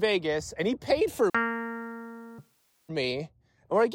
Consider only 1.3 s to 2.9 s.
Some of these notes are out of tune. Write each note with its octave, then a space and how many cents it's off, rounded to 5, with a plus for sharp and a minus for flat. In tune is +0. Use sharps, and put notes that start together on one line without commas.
A#3 -20